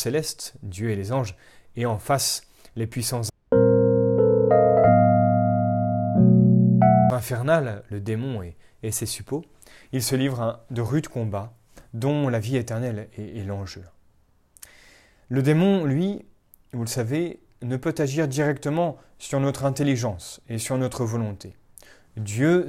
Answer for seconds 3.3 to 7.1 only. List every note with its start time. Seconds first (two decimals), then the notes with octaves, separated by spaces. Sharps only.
3.52 A#2 G3 C4 A#4 C5
4.18 A4 B4
4.51 D#5 F5
4.77 E5
4.84 A2 F#3 B3 D#5 F5
6.15 B2 F#3 A3
6.82 E5 F#5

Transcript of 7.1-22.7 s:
infernales, le démon et, ses suppôts, il se livre à de rudes combats dont la vie éternelle est, est l'enjeu. Le démon, lui, vous le savez, ne peut agir directement sur notre intelligence et sur notre volonté. Dieu